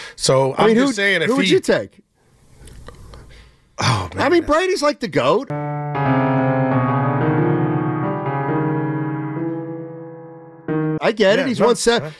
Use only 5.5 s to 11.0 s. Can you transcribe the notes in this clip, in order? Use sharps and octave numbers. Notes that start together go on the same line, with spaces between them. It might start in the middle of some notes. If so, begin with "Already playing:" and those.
Already playing: D3
C#3
C3
C3
B2
C#3
D3
D#3
F3
G3
C#3
D#3
E3
D#3